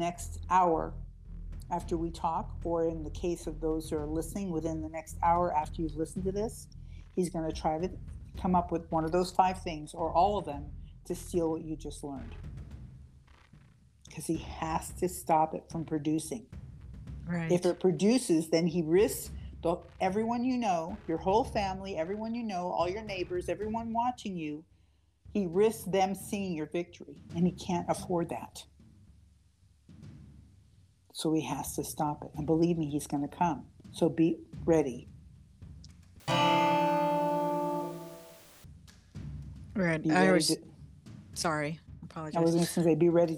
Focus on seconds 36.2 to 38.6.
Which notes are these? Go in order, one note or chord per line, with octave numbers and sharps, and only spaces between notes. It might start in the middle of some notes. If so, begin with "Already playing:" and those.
E3 F3 D4